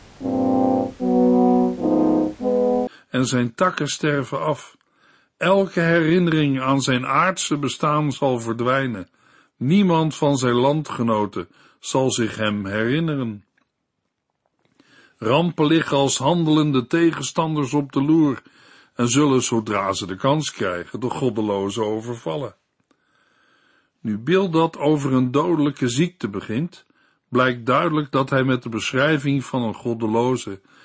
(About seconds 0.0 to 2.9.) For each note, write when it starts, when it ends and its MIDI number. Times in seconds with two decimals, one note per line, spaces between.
0.22 0.85 43
0.22 0.85 46
0.22 0.85 60
1.01 1.71 54
1.01 1.71 59
1.79 2.26 44
1.79 2.26 53
1.79 2.26 57
1.79 2.26 59
1.79 2.26 63
2.41 2.85 56
2.41 2.85 59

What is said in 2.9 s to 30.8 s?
en zijn takken sterven af. Elke herinnering aan zijn aardse bestaan zal verdwijnen. Niemand van zijn landgenoten zal zich hem herinneren. Rampen liggen als handelende tegenstanders op de loer en zullen, zodra ze de kans krijgen, de goddelozen overvallen. Nu Bildad over een dodelijke ziekte begint, blijkt duidelijk dat hij met de beschrijving van een goddeloze